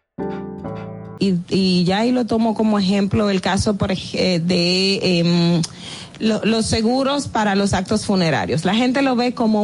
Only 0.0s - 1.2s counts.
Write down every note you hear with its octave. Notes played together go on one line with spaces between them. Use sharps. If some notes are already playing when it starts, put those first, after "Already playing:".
F2 D3 G3 D4 G4
A1 A2 G3